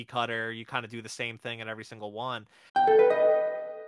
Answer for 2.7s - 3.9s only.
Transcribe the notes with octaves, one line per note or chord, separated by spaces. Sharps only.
G5
A4
B4
D#5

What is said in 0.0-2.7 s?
cutter. You kind of do the same thing in every single one